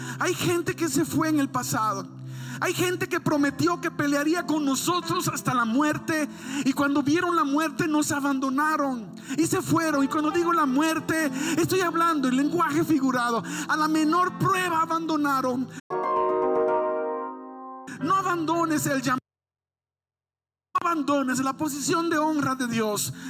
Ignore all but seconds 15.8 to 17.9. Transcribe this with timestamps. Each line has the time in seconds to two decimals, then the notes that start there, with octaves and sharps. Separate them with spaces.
15.90 F#3 A#3 D#4 C#5 C#6
16.03 C5 C6
16.16 A#4 A#5
16.29 D#4 D#5
16.42 C4 C5
16.55 A#3 A#4
16.68 A#3 A#4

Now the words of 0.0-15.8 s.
Hay gente que se fue en el pasado. Hay gente que prometió que pelearía con nosotros hasta la muerte y cuando vieron la muerte nos abandonaron y se fueron. Y cuando digo la muerte, estoy hablando en lenguaje figurado. A la menor prueba abandonaron.